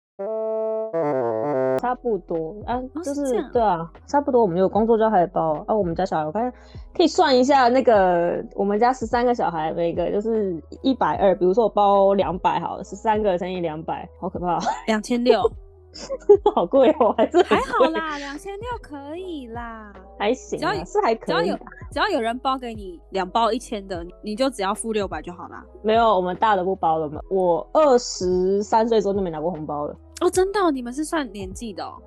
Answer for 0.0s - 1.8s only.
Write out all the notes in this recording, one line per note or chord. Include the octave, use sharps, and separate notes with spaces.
G3
A3
E3
D3
C3
A#2
A2
D3
C3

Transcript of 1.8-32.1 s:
差不多啊，就是对啊，差不多。我们有工作就要开始包啊。我们家小孩，我看可以算一下，那个我们家十三个小孩，每个就是一百二。比如说我包两百好了，十三个乘以两百，好可怕，两千六，好贵哦，还是还好，啦，两千六可以啦。还行啊，只要有是还可以只要有。只要有人包给你两包一千的，你就只要付六百就好啦。没有，我们大的不包了嘛。我二十三岁之后就没拿过红包了，哦，真的哦、你们是算年纪的哦。